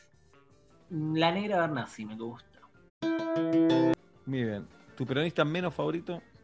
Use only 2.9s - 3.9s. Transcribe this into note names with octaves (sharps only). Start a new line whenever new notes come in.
E4 G5
E4
E3
E3
C3 A5